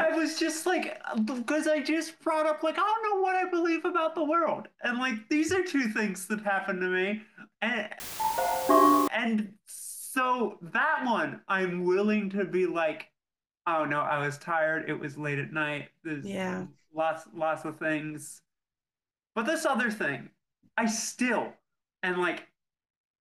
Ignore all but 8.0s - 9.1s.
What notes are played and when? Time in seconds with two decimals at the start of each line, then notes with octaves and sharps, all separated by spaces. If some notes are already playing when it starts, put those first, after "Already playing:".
8.20 A5 A#5
8.38 C5 F5 F#5 A#5
8.69 D4 F#4 G4 E5 C#6 D#6